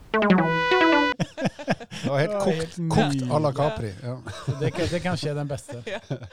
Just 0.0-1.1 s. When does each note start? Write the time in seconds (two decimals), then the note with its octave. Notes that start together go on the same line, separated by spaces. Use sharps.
0.14 A3
0.22 G#3
0.30 F#3
0.38 E3 B4
0.71 F#4
0.81 E4
0.92 D4